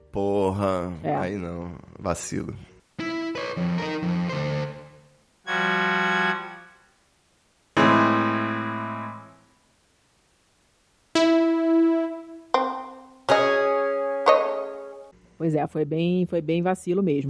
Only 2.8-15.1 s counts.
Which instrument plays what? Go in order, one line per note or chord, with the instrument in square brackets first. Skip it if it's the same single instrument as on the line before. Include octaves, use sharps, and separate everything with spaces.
[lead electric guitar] E4
B4 C#5
F2
D#4 A#4
F2
D2 C5
[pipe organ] F3 G3 F#4 G#6
[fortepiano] A2 E3 G#3 C4
[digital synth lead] E4
[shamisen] C4
[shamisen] F#3 D#5 [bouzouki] C#4 G#4
[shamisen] A3 C#5 D#5